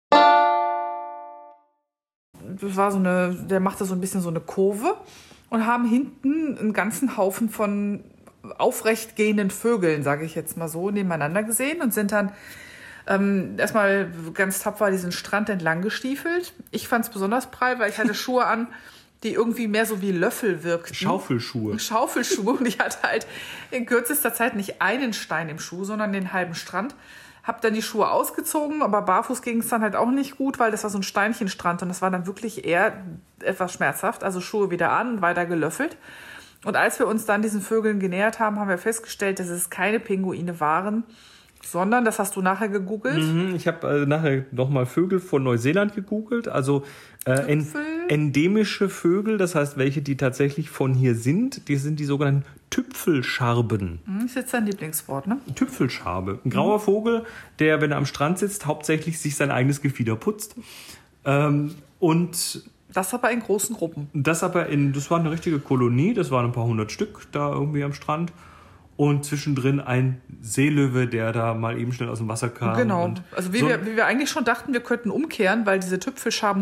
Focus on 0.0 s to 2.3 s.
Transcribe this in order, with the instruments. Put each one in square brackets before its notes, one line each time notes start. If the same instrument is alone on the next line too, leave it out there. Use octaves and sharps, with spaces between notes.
[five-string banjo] D4 F4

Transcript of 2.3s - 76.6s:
Das war so eine, der machte so ein bisschen so eine Kurve und haben hinten einen ganzen Haufen von aufrecht gehenden Vögeln, sage ich jetzt mal so, nebeneinander gesehen und sind dann ähm, erstmal ganz tapfer diesen Strand entlang gestiefelt. Ich fand es besonders prall, weil ich hatte Schuhe an, die irgendwie mehr so wie Löffel wirkten. Schaufelschuhe. Schaufelschuhe. Und ich hatte halt in kürzester Zeit nicht einen Stein im Schuh, sondern den halben Strand. Hab dann die Schuhe ausgezogen, aber barfuß ging es dann halt auch nicht gut, weil das war so ein Steinchenstrand und das war dann wirklich eher etwas schmerzhaft. Also Schuhe wieder an, weiter gelöffelt. Und als wir uns dann diesen Vögeln genähert haben, haben wir festgestellt, dass es keine Pinguine waren, sondern, das hast du nachher gegoogelt? Mhm, ich habe äh, nachher nochmal Vögel von Neuseeland gegoogelt, also äh, en endemische Vögel, das heißt welche, die tatsächlich von hier sind, die sind die sogenannten Tüpfelscharben. Das mhm, ist jetzt dein Lieblingswort, ne? Tüpfelscharbe. Ein grauer mhm. Vogel, der, wenn er am Strand sitzt, hauptsächlich sich sein eigenes Gefieder putzt. Ähm, und das aber in großen Gruppen. Das aber in, das war eine richtige Kolonie, das waren ein paar hundert Stück da irgendwie am Strand und zwischendrin ein Seelöwe, der da mal eben schnell aus dem Wasser kam. Genau. Also wie, so wir, wie wir eigentlich schon dachten, wir könnten umkehren, weil diese Tüpfelscharben